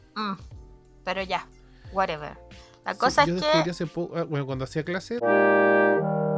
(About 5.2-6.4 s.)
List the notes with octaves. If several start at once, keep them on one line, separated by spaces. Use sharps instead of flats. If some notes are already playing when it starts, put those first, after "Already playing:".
A#2 G#3 D#4 G4
D#2 D#3 G3